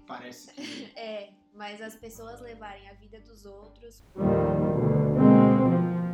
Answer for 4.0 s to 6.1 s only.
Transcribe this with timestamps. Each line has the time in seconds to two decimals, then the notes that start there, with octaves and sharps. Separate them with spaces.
4.17 D#2 A2 D#3 F3 G3
4.70 D2 B2
5.16 B2 G#3 A#3 C4
5.67 F3